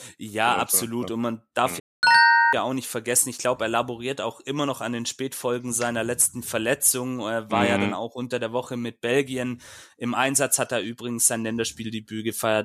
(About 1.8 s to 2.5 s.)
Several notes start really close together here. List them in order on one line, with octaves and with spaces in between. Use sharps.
F#6 A#5 A#6 G6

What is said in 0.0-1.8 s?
Ja, absolut. ja. Und man darf Mhm.